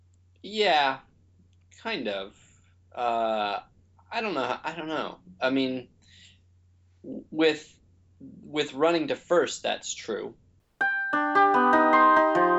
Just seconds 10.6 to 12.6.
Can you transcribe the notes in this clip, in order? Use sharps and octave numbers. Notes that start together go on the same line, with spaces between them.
G5
D4
G4
B3
D#4
C6
D#4
F3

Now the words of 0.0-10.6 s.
yeah, kind of. Uh, I don't know. I don't know. I mean, with with running to first, that's true.